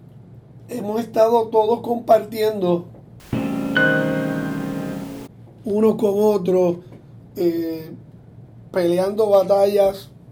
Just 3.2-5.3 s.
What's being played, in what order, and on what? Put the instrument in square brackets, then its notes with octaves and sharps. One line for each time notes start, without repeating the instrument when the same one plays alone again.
[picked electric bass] B2 A3 C#4 [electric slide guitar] E3 G3 C4
[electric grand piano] D#3 C5 D#5 [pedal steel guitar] F#6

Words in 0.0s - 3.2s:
hemos estado todos compartiendo